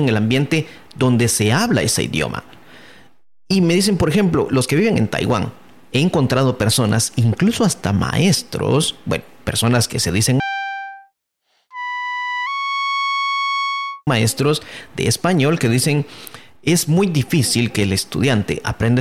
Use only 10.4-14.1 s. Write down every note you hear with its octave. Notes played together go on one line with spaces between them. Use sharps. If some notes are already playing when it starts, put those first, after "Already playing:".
Already playing: G5
B5
C#6